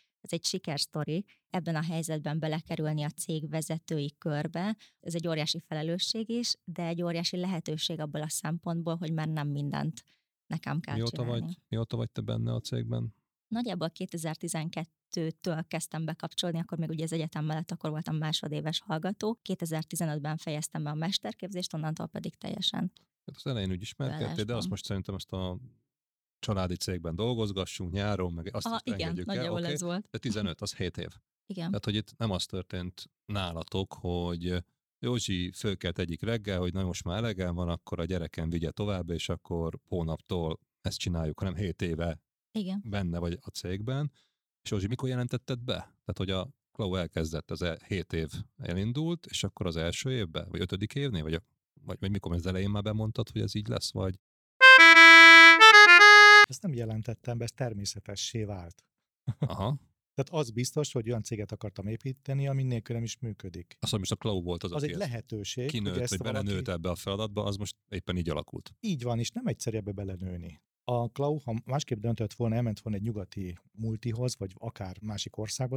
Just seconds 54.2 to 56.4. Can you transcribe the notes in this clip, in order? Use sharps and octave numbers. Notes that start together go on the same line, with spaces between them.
C5
E4
E4
A4
G#4
F4
G#4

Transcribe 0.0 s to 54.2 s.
az egy sikersztori, ebben a helyzetben belekerülni a cég vezetői körbe. Ez egy óriási felelősség is, de egy óriási lehetőség abból a szempontból, hogy már nem mindent nekem kell mióta csinálni. Vagy, mióta vagy te benne a cégben? Nagyjából 2012-től kezdtem bekapcsolni, akkor még ugye az egyetem mellett akkor voltam másodéves hallgató. 2015-ben fejeztem be a mesterképzést, onnantól pedig teljesen. Hát az elején úgy ismerkedtél, de azt most szerintem ezt a családi cégben dolgozgassunk nyáron, meg azt Aha, is igen, el. nagyjából okay? ez volt. De 15, az 7 év. Igen. Tehát, hogy itt nem az történt nálatok, hogy Józsi fölkelt egyik reggel, hogy na most már elegem van, akkor a gyerekem vigye tovább, és akkor hónaptól ezt csináljuk, hanem 7 éve Igen. benne vagy a cégben. És Józsi, mikor jelentetted be? Tehát, hogy a Klau elkezdett, az 7 év elindult, és akkor az első évben, vagy ötödik évnél, vagy, a, vagy, vagy mikor az elején már bemondtad, hogy ez így lesz, vagy?